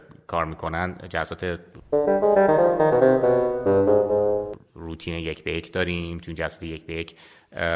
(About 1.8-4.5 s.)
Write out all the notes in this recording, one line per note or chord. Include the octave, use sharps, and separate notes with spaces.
D3
G3
G#3
G3
D#3
F3
D#3
B2
C3
B2
G2
G#2
G#2